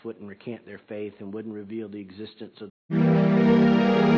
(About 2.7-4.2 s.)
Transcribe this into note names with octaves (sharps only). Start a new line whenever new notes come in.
E3 G3 A#3
A#4
G#4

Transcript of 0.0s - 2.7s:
wouldn't recant their faith and wouldn't reveal the existence of